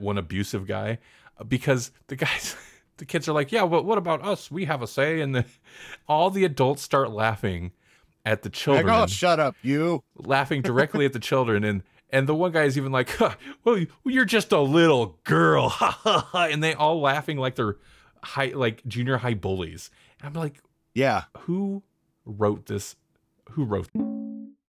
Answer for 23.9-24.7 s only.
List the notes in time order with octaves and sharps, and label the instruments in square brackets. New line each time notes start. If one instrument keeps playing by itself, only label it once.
[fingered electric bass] A3 C#4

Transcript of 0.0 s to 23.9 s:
one abusive guy? Uh, Because the guys, the kids are like, yeah, but what about us? We have a say, and the, all the adults start laughing at the Like, children oh, shut up, you. laughing directly at the children and and the one guy is even like huh, well you- you're just a little girl. Ha ha ha and they all laughing like they're high like junior high bullies. And i'm like Yeah. who wrote this? Who wrote